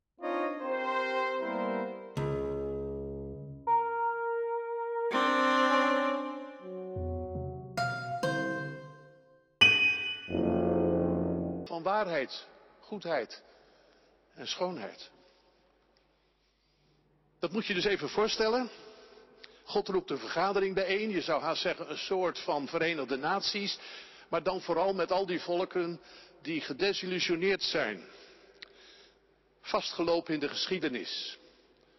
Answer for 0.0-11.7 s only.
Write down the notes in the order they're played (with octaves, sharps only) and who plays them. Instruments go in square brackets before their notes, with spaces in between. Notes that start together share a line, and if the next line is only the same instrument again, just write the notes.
[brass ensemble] C4 D4 D#4 F4 C#5 D#5
C4 G4 A#4 C5
G3 A#3 B3 E4 A#4 C5
[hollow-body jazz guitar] C#2
[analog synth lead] A#4
[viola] C4 D4
[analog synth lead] C#4
[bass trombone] F#3
[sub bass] E2
C3
[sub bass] B2 [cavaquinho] F5
[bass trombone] C2 [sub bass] D3 [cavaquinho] C5
[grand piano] D#7 F#7
[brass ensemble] F#1 F2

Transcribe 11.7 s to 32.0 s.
van waarheid, goedheid en schoonheid. Dat moet je dus even voorstellen. God roept een vergadering bijeen, je zou haast zeggen een soort van Verenigde Naties, maar dan vooral met al die volken die gedesillusioneerd zijn, vastgelopen in de geschiedenis.